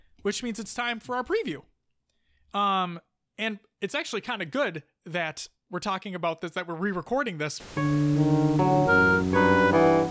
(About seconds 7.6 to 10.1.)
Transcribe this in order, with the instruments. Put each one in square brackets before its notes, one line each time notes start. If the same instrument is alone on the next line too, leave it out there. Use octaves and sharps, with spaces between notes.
[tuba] D3 [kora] C#5
[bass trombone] D#3
[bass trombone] A1 [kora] F#3
[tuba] F#2 [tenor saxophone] A#4
[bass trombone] G2 [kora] D#4 C#5 [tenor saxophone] B4
[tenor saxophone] E3 [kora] B3